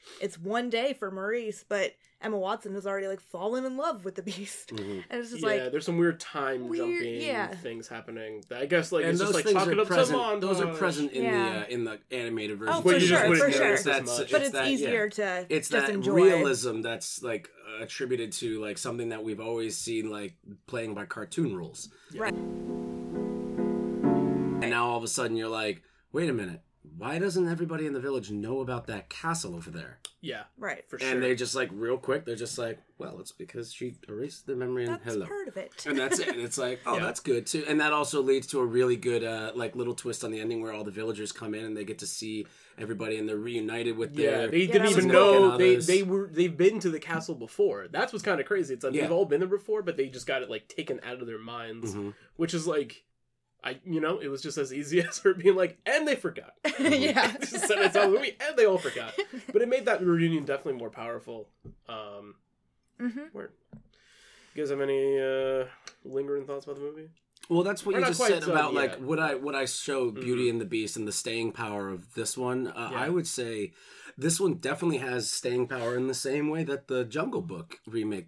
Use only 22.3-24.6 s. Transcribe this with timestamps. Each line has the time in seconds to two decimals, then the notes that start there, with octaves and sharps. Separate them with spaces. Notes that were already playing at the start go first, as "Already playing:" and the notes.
Already playing: F3 G#3 B3
22.67 F3 G#3 B3
23.12 F3 G#3 B3
23.57 F3 G#3 B3
24.03 C#3 F#3 A3 D4 F4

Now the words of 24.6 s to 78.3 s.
and now all of a sudden you're like wait a minute why doesn't everybody in the village know about that castle over there Yeah, right. for sure. and they just like real quick they're just like well it's because she erased the memory and That's hello part of it. and that's it and it's like oh Yeah. that's good too and that also leads to a really good uh like little twist on the ending where all the villagers come in and they get to see everybody and they're reunited with yeah, their they didn't even know they, they were they've been to the castle before. That's what's kind of crazy. It's like Yeah. they've all been there before, but they just got it like taken out of their minds, Mhm. which is like. I, you know, it was just as easy as her being like, and they forgot. yeah. Said it's all movie, and they all forgot. But it made that reunion definitely more powerful. Um, mm-hmm. Word. You guys have any uh, lingering thoughts about the movie? Well, that's what We're you just said done about like yet. what I what I show Beauty Mhm. and the Beast and the staying power of this one. Uh, Yeah. I would say this one definitely has staying power in the same way that the Jungle Book remake